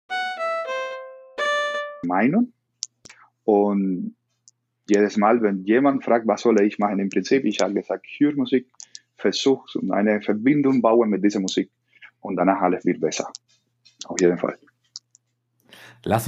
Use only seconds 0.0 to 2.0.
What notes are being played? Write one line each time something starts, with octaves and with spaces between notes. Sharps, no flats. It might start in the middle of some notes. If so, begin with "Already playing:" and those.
F#5
E5
C5
D5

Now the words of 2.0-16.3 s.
Meinung. Und jedes Mal, wenn jemand fragt, was soll ich machen, im Prinzip, ich habe gesagt, hör Musik, versuch eine Verbindung bauen mit dieser Musik und danach alles wird besser. Auf jeden Fall. Lass